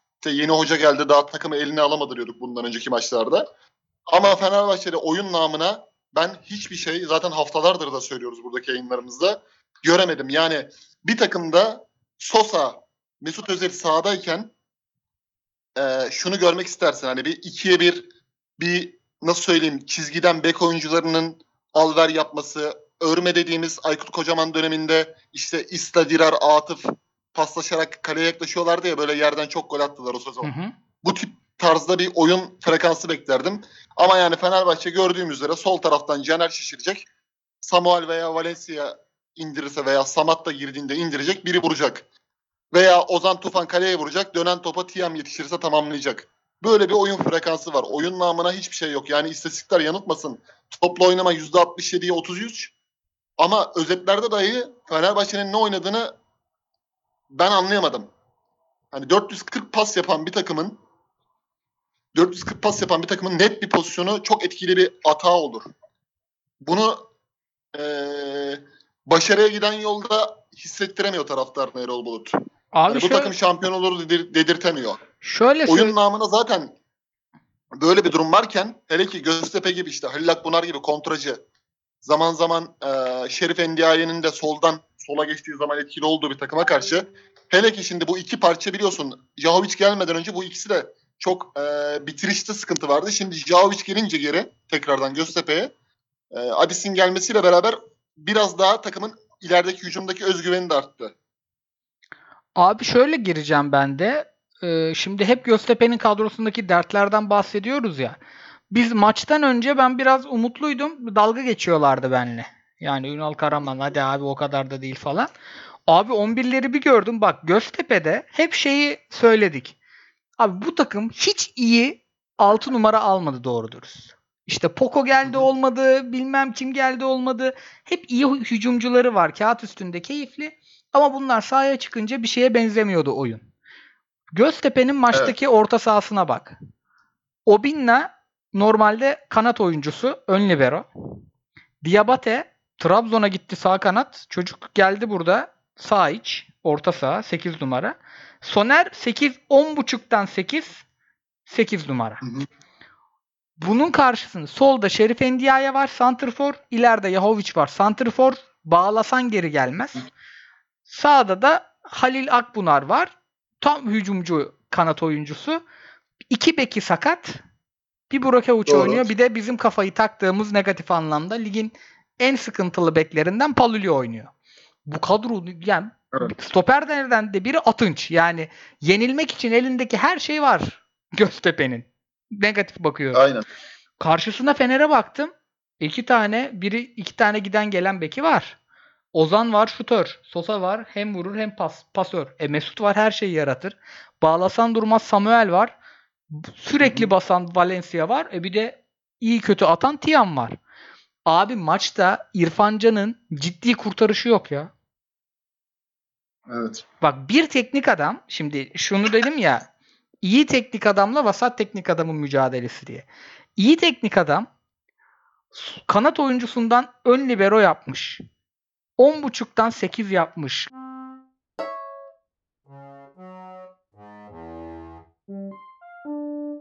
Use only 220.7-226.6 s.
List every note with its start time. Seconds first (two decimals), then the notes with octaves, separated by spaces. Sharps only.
220.71 C4
221.59 C#5 E5
222.67 C#3
223.17 F#3
223.95 G#2
224.28 E2
225.28 G3
225.51 C6
225.81 F5
226.05 D4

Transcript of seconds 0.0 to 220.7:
İşte yeni hoca geldi daha takımı eline alamadı diyorduk bundan önceki maçlarda. Ama Fenerbahçe'de oyun namına ben hiçbir şey zaten haftalardır da söylüyoruz buradaki yayınlarımızda göremedim. Yani bir takımda Sosa, Mesut Özil sahadayken e, şunu görmek istersin. Hani bir ikiye bir bir nasıl söyleyeyim çizgiden bek oyuncularının alver yapması, örme dediğimiz Aykut Kocaman döneminde işte İsta Dirar, Atıf paslaşarak kaleye yaklaşıyorlardı ya böyle yerden çok gol attılar o sezon. Hı hı. Bu tip tarzda bir oyun frekansı beklerdim. Ama yani Fenerbahçe gördüğüm üzere sol taraftan Caner şişirecek. Samuel veya Valencia indirirse veya Samat da girdiğinde indirecek. Biri vuracak. Veya Ozan Tufan kaleye vuracak. Dönen topa Tiam yetişirse tamamlayacak. Böyle bir oyun frekansı var. Oyun namına hiçbir şey yok. Yani istatistikler yanıltmasın. Topla oynama %67'ye 33. Ama özetlerde dahi Fenerbahçe'nin ne oynadığını ben anlayamadım. Hani 440 pas yapan bir takımın 440 pas yapan bir takımın net bir pozisyonu çok etkili bir hata olur. Bunu eee, başarıya giden yolda hissettiremiyor taraftar Erol Bulut. Abi Yani bu şöyle, takım şampiyon olur dedir- dedirtemiyor. Şöyle Oyun söyle- namına zaten böyle bir durum varken hele ki Göztepe gibi işte Halil Akbunar gibi kontracı zaman zaman eee Şerif Endiaye'nin de soldan sola geçtiği zaman etkili olduğu bir takıma karşı hele ki şimdi bu iki parça biliyorsun Jahovic gelmeden önce bu ikisi de çok eee bitirişte sıkıntı vardı. Şimdi Jahovic gelince geri tekrardan Göztepe'ye eee Adis'in gelmesiyle beraber biraz daha takımın ilerideki hücumdaki özgüveni de arttı. Abi şöyle gireceğim ben de. Ee, şimdi hep Göztepe'nin kadrosundaki dertlerden bahsediyoruz ya. Biz maçtan önce ben biraz umutluydum. Dalga geçiyorlardı benimle. Yani Ünal Karaman hadi abi o kadar da değil falan. Abi 11'leri bir gördüm. Bak Göztepe'de hep şeyi söyledik. Abi bu takım hiç iyi 6 numara almadı doğru dürüst. İşte Poco geldi olmadı, bilmem kim geldi olmadı. Hep iyi hücumcuları var. Kağıt üstünde keyifli. Ama bunlar sahaya çıkınca bir şeye benzemiyordu oyun. Göztepe'nin maçtaki orta sahasına bak. Obinna normalde kanat oyuncusu, ön libero. Diabate Trabzon'a gitti sağ kanat. Çocuk geldi burada sağ iç, orta saha 8 numara. Soner 8 10.5'tan 8 8 numara. Hı hı. Bunun karşısında solda Şerif Endiaye var Santrfor, ileride Yahovic var Santrfor. Bağlasan geri gelmez. Sağda da Halil Akbunar var. Tam hücumcu kanat oyuncusu. İki beki sakat. Bir Burak Avuç Doğru. oynuyor. Bir de bizim kafayı taktığımız negatif anlamda ligin en sıkıntılı beklerinden Paluli oynuyor. Bu kadro yani Evet. stoperlerden de biri Atınç. Yani yenilmek için elindeki her şey var Göztepe'nin. Negatif bakıyor. Aynen. Karşısına Fener'e baktım. İki tane, biri iki tane giden gelen beki var. Ozan var, şutör. Sosa var, hem vurur hem pas, pasör. E Mesut var, her şeyi yaratır. Bağlasan durmaz Samuel var. Sürekli basan Valencia var. E bir de iyi kötü atan Tiam var. Abi maçta İrfan Can'ın ciddi kurtarışı yok ya. Evet. Bak bir teknik adam şimdi şunu dedim ya iyi teknik adamla vasat teknik adamın mücadelesi diye. İyi teknik adam kanat oyuncusundan ön libero yapmış. 10.5'tan 8 yapmış.